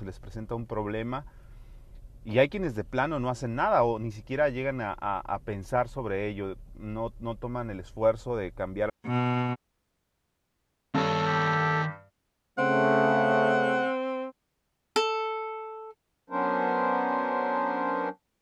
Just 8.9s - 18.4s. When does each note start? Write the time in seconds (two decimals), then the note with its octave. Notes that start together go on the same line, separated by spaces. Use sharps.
9.06 B2
10.94 G2 D#3 A4 C#5
11.26 G4
12.58 C#3 A3 C4 F#5
14.96 A4
16.30 F#3 B3 C#4 D4 A#4 C5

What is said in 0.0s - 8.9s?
les presenta un problema. Y hay quienes de plano no hacen nada o ni siquiera llegan a, pensar sobre ello, no, no toman el esfuerzo de cambiar